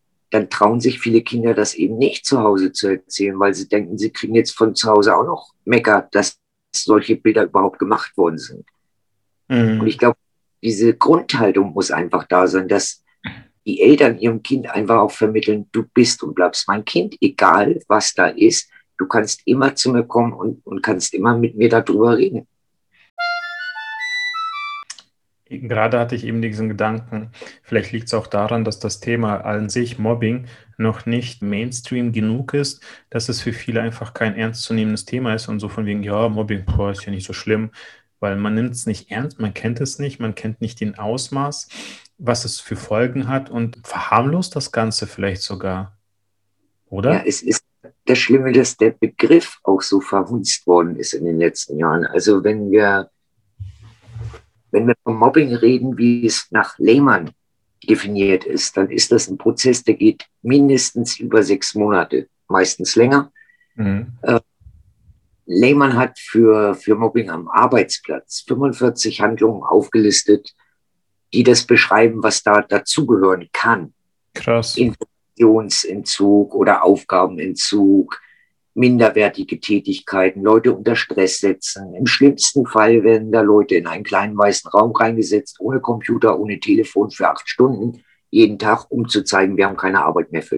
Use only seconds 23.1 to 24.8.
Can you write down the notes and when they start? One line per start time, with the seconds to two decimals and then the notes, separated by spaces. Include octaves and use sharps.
23.18 F5
23.42 A6
23.59 F#6
23.75 A5
23.99 B6
24.34 E6
24.52 D6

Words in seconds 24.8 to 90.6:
Gerade hatte ich eben diesen Gedanken, vielleicht liegt es auch daran, dass das Thema an sich Mobbing noch nicht Mainstream genug ist, dass es für viele einfach kein ernstzunehmendes Thema ist und so von wegen, ja, Mobbing, boah, ist ja nicht so schlimm, weil man nimmt es nicht ernst, man kennt es nicht, man kennt nicht den Ausmaß was es für Folgen hat und verharmlost das Ganze vielleicht sogar. Oder? Ja, es ist das Schlimme, dass der Begriff auch so verhunzt worden ist in den letzten Jahren. Also wenn wir, wenn wir vom Mobbing reden, wie es nach Lehmann definiert ist, dann ist das ein Prozess, der geht mindestens über sechs Monate, meistens länger. Mhm. Äh, Lehmann hat für, für Mobbing am Arbeitsplatz 45 Handlungen aufgelistet, die das beschreiben, was da dazugehören kann. Krass. Informationsentzug oder Aufgabenentzug, minderwertige Tätigkeiten, Leute unter Stress setzen. Im schlimmsten Fall werden da Leute in einen kleinen weißen Raum reingesetzt, ohne Computer, ohne Telefon für acht Stunden jeden Tag, um zu zeigen, wir haben keine Arbeit mehr für